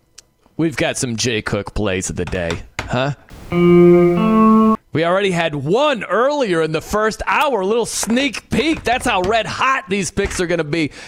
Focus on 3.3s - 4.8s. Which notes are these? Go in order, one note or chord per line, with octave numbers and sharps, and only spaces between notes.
F3
A3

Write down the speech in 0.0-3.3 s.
we've got some Jay Cook plays of the day, huh?